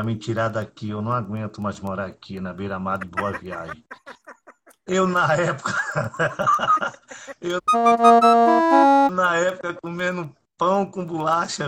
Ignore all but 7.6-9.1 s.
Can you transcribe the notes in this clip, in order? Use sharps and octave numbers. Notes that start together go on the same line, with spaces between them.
D#6
A#3
D6
A#3
D#6
A#3 E6
E4
C#4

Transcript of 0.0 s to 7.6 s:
me tirar daqui. Eu não aguento mais morar aqui na beira-mar de Boa Viagem. Eu na época, eu